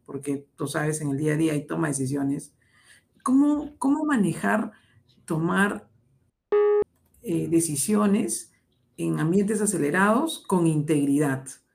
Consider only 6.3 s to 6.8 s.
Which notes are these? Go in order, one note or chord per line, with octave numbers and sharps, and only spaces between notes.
G#4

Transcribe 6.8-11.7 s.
eh, decisiones en ambientes acelerados con integridad,